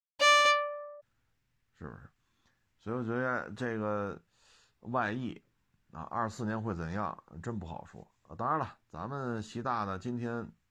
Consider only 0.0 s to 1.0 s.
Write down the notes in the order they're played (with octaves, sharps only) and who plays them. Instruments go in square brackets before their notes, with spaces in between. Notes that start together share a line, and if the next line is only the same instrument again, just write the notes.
[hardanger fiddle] D5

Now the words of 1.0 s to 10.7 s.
是不是？所以我觉得这个外溢啊，二四年会怎样，真不好说啊。当然了，咱们习大的今天